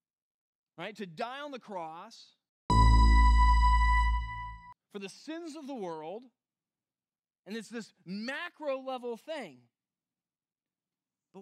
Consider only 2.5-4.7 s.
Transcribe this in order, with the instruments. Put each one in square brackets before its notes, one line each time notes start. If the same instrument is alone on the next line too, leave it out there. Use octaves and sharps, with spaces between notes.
[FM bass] A1 [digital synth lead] B5